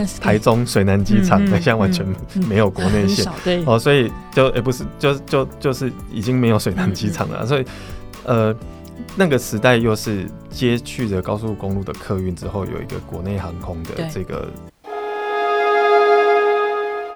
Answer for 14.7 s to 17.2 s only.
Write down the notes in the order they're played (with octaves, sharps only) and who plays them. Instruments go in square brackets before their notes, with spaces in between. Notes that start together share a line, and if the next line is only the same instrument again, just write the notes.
[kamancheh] G#4 F5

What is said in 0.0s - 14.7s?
台中水南机场，那现在完全没有国内线哦，所以就也、欸、不是，就就就是已经没有水南机场了。所以呃，那个时代又是接去着高速公路的客运之后，有一个国内航空的这个